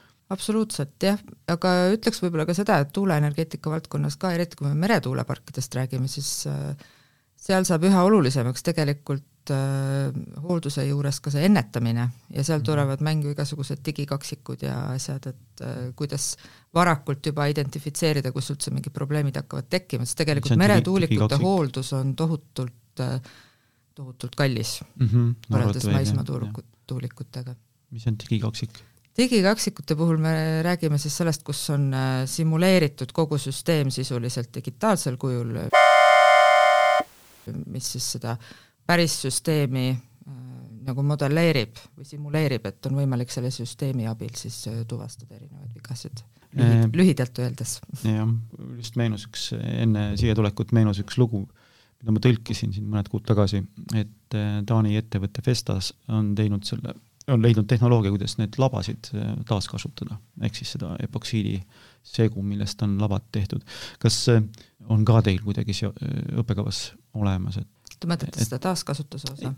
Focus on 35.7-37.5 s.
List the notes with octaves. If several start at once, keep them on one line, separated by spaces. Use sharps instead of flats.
D5 D#5 F5 F#5 C6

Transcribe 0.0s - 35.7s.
Absoluutselt jah, aga ütleks võib-olla ka seda, et tuuleenergeetika valdkonnas ka, eriti kui me meretuuleparkidest räägime, siis seal saab üha olulisemaks tegelikult äh, hoolduse juures ka see ennetamine ja seal mhm. tulevad mängu igasugused digikaksikud ja asjad, et äh, kuidas varakult juba identifitseerida, kus üldse mingid probleemid hakkavad tekkima, sest tegelikult meretuulikute hooldus on tohutult äh,, tohutult kallis mm -hmm, võrreldes maismaatuulikutega. mis on digikaksik? digikaksikute puhul me räägime siis sellest, kus on äh, simuleeritud kogu süsteem sisuliselt digitaalsel kujul,